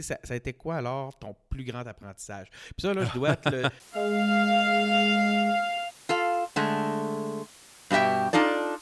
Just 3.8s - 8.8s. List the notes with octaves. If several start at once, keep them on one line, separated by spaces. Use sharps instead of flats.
G#3 F5
F4 A4 F5
D3 G#3 A3
G2 B2 G4 E5 G5
D4 D#4 F4 A4 D5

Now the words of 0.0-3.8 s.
Ça, a été quoi alors ton plus grand apprentissage? Puis ça, là, je dois te le,